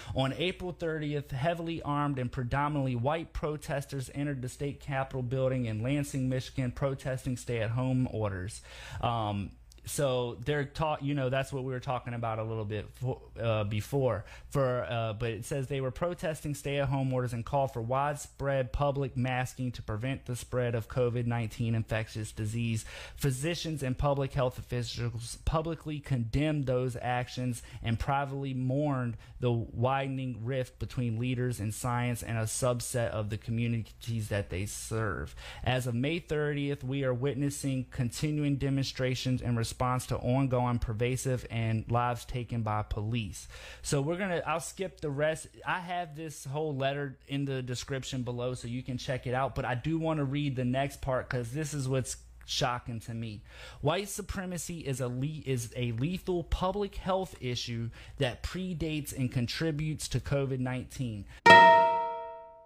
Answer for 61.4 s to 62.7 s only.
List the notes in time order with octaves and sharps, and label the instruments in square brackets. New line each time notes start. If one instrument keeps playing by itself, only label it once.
[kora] A#4 E5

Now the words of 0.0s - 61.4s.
On April 30th, heavily armed and predominantly white protesters entered the state capitol building in Lansing, Michigan, protesting stay at home orders. Um, so they're taught you know that's what we were talking about a little bit for, uh, before. For uh, but it says they were protesting stay-at-home orders and called for widespread public masking to prevent the spread of covid-19 infectious disease. Physicians and public health officials publicly condemned those actions and privately mourned the widening rift between leaders in science and a subset of the communities that they serve. As of may 30th we are witnessing continuing demonstrations and response to ongoing, pervasive, and lives taken by police. So we're gonna. I'll skip the rest. I have this whole letter in the description below, so you can check it out. But I do want to read the next part because this is what's shocking to me. White supremacy is a le- is a lethal public health issue that predates and contributes to COVID-19.